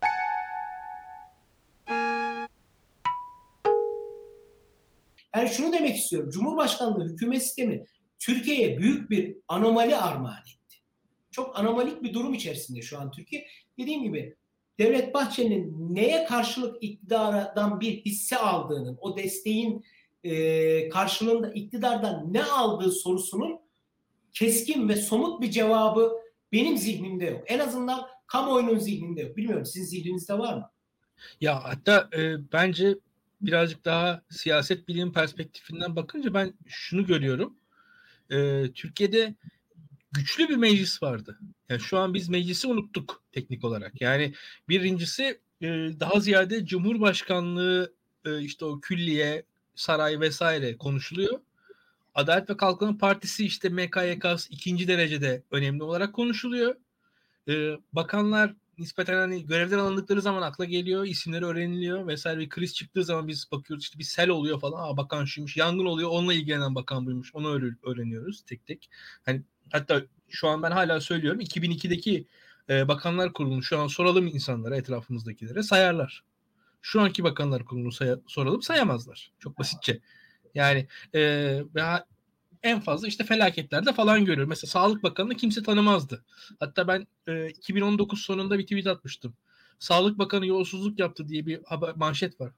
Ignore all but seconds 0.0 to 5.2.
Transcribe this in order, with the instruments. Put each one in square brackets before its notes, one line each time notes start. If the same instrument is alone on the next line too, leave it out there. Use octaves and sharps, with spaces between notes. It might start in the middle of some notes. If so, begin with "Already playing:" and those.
[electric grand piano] F#5 G#5 A5 C#7
[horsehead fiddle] A#3 G#5
[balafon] B5
G#4 A#4 G#5